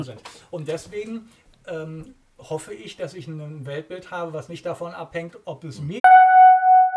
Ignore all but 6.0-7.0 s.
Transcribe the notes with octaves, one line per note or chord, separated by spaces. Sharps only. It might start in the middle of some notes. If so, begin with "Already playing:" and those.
F#5